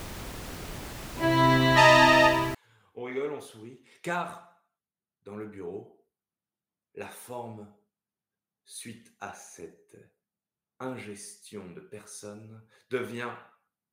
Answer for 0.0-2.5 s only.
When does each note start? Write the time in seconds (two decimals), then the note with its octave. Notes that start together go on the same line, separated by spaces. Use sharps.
1.19 C3 E4
1.76 D#5 A5 A#5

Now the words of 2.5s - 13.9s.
on rigole, on sourit, car dans le bureau, la forme, suite à cette ingestion de personnes, devient